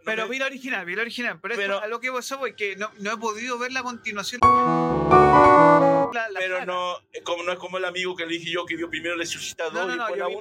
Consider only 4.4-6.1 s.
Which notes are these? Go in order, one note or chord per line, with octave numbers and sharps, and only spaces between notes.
B3 C#6
E3
D2
F#4 D6
C#6
D4 B5
C#6
E3
C#4